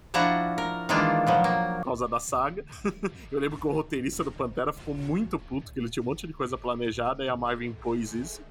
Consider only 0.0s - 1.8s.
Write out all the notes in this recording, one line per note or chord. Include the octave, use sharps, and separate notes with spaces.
F3 D4 E4 F#4 F#5 A#5
A#4
D#3 E3 G#3 A#3 D4 F4
B2 F3 F#3
A#3